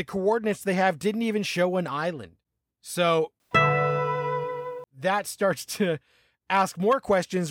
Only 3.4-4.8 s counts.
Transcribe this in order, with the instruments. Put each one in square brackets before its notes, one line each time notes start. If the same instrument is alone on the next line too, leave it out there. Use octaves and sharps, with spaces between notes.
[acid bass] D3 [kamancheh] B4 [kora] E5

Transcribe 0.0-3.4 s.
coordinates they have didn't even show an island. So